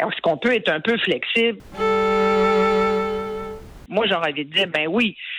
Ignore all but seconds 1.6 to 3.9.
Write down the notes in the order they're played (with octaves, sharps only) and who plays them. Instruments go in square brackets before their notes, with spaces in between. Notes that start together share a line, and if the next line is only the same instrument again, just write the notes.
[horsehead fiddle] G3 A4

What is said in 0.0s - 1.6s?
Est-ce qu'on peut être un peu flexible?